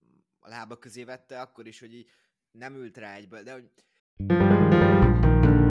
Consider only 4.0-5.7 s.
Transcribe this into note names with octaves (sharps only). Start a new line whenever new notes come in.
G2
F3
G2 G3
G#3
D#3
F3
G2 G3
G3
A#1 F3
A#1 D#3
A#1 D3